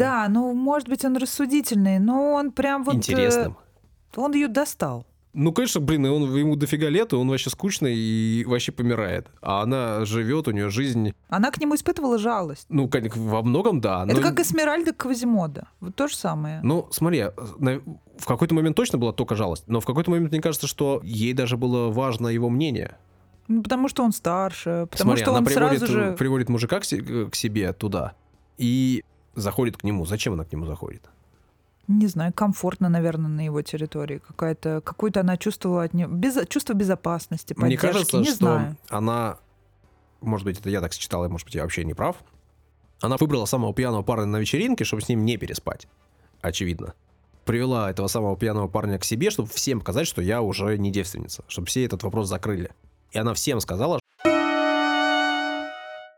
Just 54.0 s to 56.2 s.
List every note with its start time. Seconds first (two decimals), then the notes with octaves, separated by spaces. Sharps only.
54.25 D4 E4 D#5 F#5 E6 C#7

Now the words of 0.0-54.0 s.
да, ну, может быть, он рассудительный, но он прям вот... Э, Интересным. Он ее достал. Ну, конечно, блин, он, ему дофига лет, и он вообще скучный и вообще помирает. А она живет, у нее жизнь... Она к нему испытывала жалость. Ну, во многом, да. Это но... как Эсмеральда Квазимода. Вот то же самое. Ну, смотри, в какой-то момент точно была только жалость, но в какой-то момент мне кажется, что ей даже было важно его мнение. Ну, потому что он старше, потому Смотри, что она он приводит, сразу же... приводит мужика к, к себе туда. И заходит к нему. Зачем она к нему заходит? Не знаю, комфортно, наверное, на его территории. Какая-то, какую-то она чувствовала от него. Без, чувство безопасности, поддержки. Мне кажется, не что знаю. она, может быть, это я так считал, и может быть, я вообще не прав. Она выбрала самого пьяного парня на вечеринке, чтобы с ним не переспать. Очевидно. Привела этого самого пьяного парня к себе, чтобы всем показать, что я уже не девственница. Чтобы все этот вопрос закрыли. И она всем сказала,